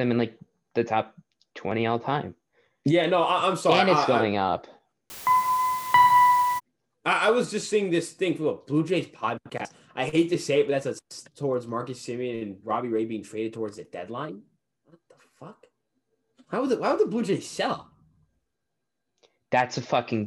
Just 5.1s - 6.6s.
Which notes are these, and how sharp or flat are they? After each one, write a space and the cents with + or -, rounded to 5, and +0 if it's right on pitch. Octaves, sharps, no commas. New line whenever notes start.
B5 +40
B5 +0